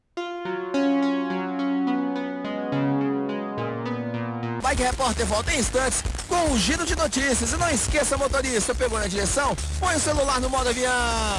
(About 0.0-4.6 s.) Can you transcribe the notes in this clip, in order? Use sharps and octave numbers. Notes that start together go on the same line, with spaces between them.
F4
F#3
C#4
C#4
F#3
C#4
B3
B3
G#3
C#3
C#3
G#3
A#2
B3
A#2
A#2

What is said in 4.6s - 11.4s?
Bike Repórter volta em instantes com um giro de notícias. E não esqueça, motorista, pegou na direção? Põe o celular no modo avião.